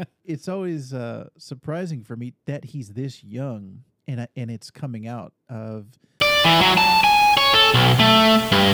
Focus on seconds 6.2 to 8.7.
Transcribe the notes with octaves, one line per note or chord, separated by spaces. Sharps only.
D5
E3
F#3
A5
G#5
C#5
A4
B1
A3
G2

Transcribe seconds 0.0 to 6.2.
it's always uh, surprising for me that he's this young and and it's coming out of,